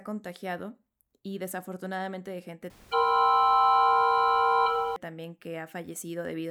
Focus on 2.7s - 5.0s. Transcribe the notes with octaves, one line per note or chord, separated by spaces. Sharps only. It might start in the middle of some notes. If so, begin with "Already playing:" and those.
A#4 G5 B5 C6 E6 F6